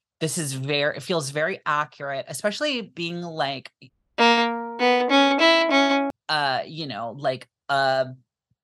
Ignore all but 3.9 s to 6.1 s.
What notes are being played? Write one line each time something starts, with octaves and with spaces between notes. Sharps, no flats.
A#3
B3
C#4
E4
C#4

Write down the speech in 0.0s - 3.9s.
this is very, it feels very accurate, especially being like,